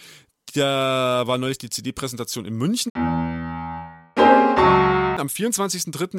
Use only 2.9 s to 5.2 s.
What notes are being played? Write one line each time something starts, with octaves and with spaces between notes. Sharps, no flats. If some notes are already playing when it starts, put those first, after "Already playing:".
E2
A#3 C4 C#4 G4 G#4 C5
C#2 F#3 A5 C#6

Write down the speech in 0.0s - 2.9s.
Da war neulich die CD-Präsentation in München.